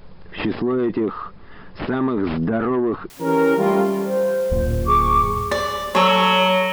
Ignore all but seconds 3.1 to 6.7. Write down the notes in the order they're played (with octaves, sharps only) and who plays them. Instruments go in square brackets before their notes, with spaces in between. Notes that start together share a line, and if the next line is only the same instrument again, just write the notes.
[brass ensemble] E3 C#4 G4 A#4
G3 A3 F4
[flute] C5
[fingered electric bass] D1 F#2 A#2
[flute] G#4 [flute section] C#6 D6
[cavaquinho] D5
[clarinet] F#3 [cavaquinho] A4 C#5